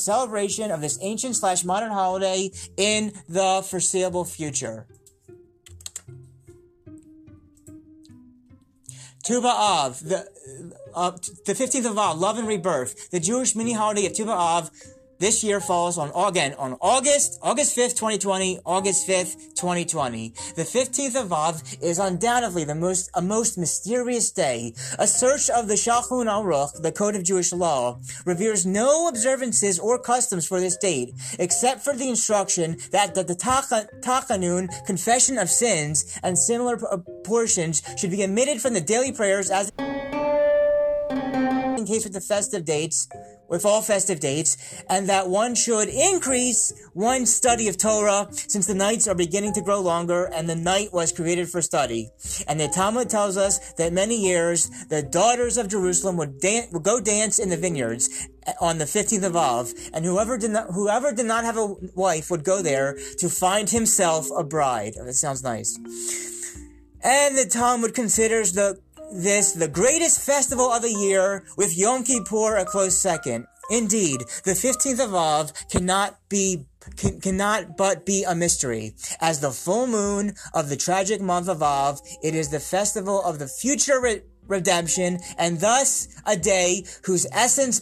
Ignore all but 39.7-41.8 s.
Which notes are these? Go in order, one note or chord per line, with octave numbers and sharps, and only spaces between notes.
C#4
D4
C4
C#4
C4
C4